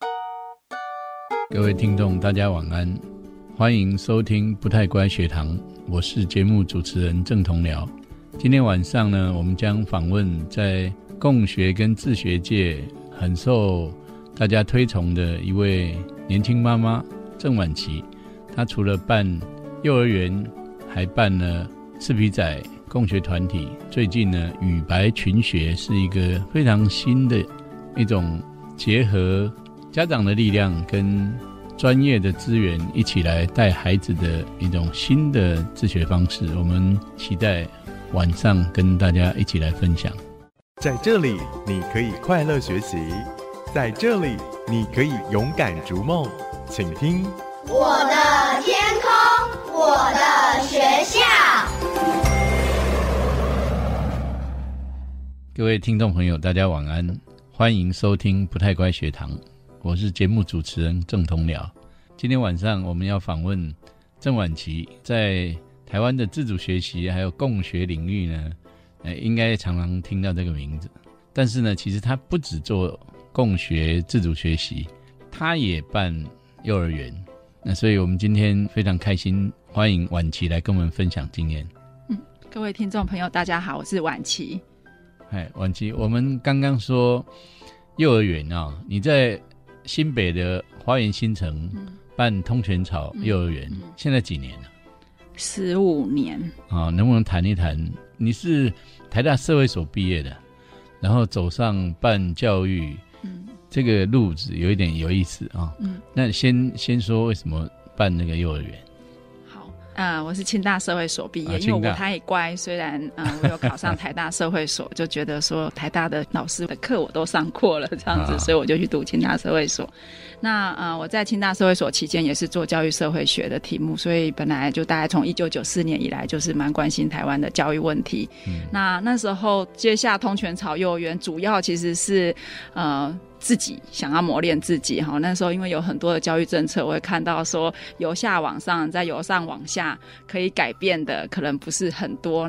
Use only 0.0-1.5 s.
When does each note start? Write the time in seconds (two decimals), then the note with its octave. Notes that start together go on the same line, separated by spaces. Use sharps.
0.01 A#4 F#5 D#6
0.71 D5 F#5
1.30 G#4 A#4 G#5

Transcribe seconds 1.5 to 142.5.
各位听众，大家晚安，欢迎收听不太乖学堂，我是节目主持人郑同僚。今天晚上呢，我们将访问在共学跟自学界很受大家推崇的一位年轻妈妈郑婉琪。她除了办幼儿园，还办了赤皮仔共学团体。最近呢，雨白群学是一个非常新的一种结合家长的力量跟专业的资源一起来带孩子的一种新的自学方式。我们期待晚上跟大家一起来分享。在这里，你可以快乐学习；在这里，你可以勇敢逐梦。请听我的天空，我的学校。各位听众朋友，大家晚安，欢迎收听不太乖学堂，我是节目主持人郑同僚。今天晚上我们要访问郑婉琪，在台湾的自主学习还有共学领域呢，呃，应该常常听到这个名字。但是呢，其实他不只做共学自主学习，他也办幼儿园。那所以我们今天非常开心，欢迎婉琪来跟我们分享经验。嗯各位听众朋友，大家好，我是婉琪。哎，婉琪，我们刚刚说幼儿园啊，你在新北的花园新城办通泉草幼儿园，现在几年了？十五年。啊，能不能谈一谈？你是台大社会所毕业的，然后走上办教育，嗯，这个路子有一点有意思啊。嗯，那先先说为什么办那个幼儿园？嗯，我是清大社会所毕业，因为我太乖，虽然嗯，我有考上台大社会所，就觉得说台大的老师的课我都上过了，这样子，所以我就去读清大社会所。那呃，我在清大社会所期间也是做教育社会学的题目，所以本来就大概从一九九四年以来就是蛮关心台湾的教育问题。那那时候接下通泉草幼儿园，主要其实是呃。自己想要磨练自己哈，那时候因为有很多的教育政策，我会看到说由下往上，再由上往下可以改变的可能不是很多。